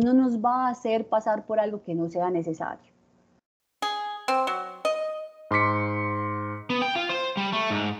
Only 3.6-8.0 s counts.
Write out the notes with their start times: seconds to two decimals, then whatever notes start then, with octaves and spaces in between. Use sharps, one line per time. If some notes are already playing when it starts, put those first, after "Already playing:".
3.82 G#4
4.28 C4
4.47 F#3
4.85 D#5
5.51 G#2 C6 D6 B6 C#7
6.70 B3
6.82 G5
6.95 F4
7.09 C5
7.37 G3
7.52 A3
7.70 G#2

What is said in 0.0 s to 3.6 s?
no nos va a hacer pasar por algo que no sea necesario.